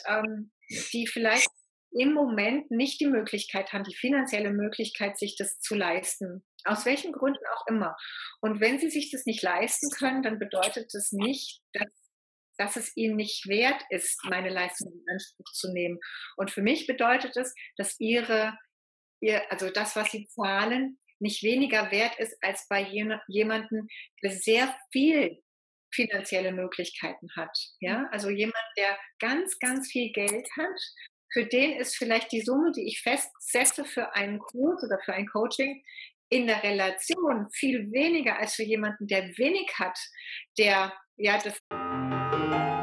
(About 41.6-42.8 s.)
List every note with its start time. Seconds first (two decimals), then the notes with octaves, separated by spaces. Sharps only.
41.71 F2
41.91 C3
42.11 F2
42.32 D#3
42.52 F2 F5 G#5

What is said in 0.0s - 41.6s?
ähm, die vielleicht im Moment nicht die Möglichkeit haben, die finanzielle Möglichkeit, sich das zu leisten. Aus welchen Gründen auch immer. Und wenn sie sich das nicht leisten können, dann bedeutet das nicht, dass, dass es ihnen nicht wert ist, meine Leistung in Anspruch zu nehmen. Und für mich bedeutet es, dass ihre, ihr, also das, was sie zahlen, nicht weniger wert ist als bei jemandem, der sehr viel finanzielle Möglichkeiten hat. Ja, also jemand, der ganz, ganz viel Geld hat für den ist vielleicht die Summe, die ich festsetze für einen Kurs oder für ein Coaching, in der Relation viel weniger als für jemanden, der wenig hat, der ja das